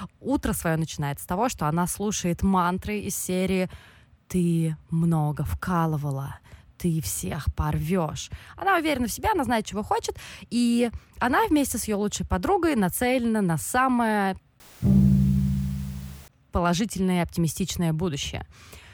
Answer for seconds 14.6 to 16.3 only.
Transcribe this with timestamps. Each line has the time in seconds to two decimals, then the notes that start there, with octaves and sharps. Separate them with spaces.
14.82 E1 C#2 G3